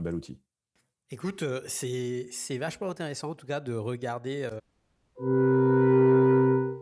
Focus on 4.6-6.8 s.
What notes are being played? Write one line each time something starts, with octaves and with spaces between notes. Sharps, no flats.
C3 G4 A#4 B4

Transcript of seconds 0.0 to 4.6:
bel outil. Écoute, c'est vachement intéressant en tout cas de regarder